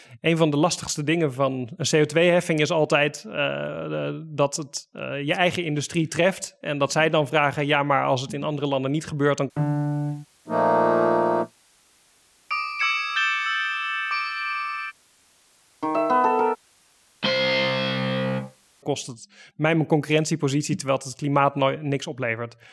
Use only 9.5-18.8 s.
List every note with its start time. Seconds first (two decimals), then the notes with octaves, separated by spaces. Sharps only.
9.56 D3
10.48 A#2 F3 A3 A#3 D#4
12.51 D6 D#6 D7
12.79 D6 E6 G#6 C#7 E7
13.16 G6 A6 E7 G7
13.46 E6
14.11 D6 D7
15.83 D#3
15.95 E5
16.10 B3
16.24 A4
16.39 A#4
17.24 C2 C5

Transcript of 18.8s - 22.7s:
kost het mij mijn concurrentiepositie, terwijl het, het klimaat niks oplevert.